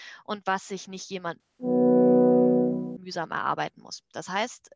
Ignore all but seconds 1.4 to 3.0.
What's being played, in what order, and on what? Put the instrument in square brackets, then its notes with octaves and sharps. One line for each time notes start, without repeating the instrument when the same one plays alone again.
[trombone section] D#3 F#3 B3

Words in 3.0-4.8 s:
mühsam erarbeiten muss. Das heißt,